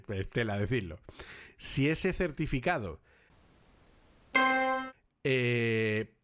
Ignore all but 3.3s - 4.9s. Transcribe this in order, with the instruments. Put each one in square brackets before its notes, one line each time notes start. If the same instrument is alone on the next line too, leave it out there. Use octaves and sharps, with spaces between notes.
[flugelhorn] C4 [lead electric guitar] C5